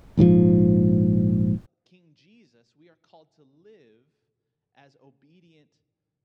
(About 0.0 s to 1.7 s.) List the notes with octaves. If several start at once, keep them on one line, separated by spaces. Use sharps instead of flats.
A#1 G#2 E3 F3